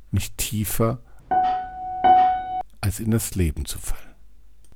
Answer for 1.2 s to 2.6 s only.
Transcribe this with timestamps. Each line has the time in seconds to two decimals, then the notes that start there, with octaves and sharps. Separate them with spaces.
1.31 F#5
2.04 F#5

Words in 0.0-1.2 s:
nicht tiefer